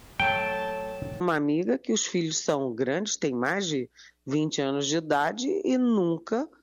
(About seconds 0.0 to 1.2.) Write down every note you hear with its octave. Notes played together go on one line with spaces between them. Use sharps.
F#3 A3 G5 A5